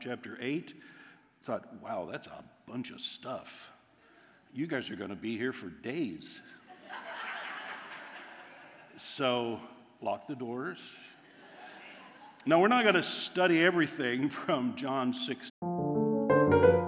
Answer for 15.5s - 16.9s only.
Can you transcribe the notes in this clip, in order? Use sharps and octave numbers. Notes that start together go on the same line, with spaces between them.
F3
D3
A3
C#4
D3 C5
F#2 A#4
F3 B4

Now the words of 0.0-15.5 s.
chapter 8, I thought, wow, that's a bunch of stuff. You guys are going to be here for days. So lock the doors. Now, we're not going to study everything from John 6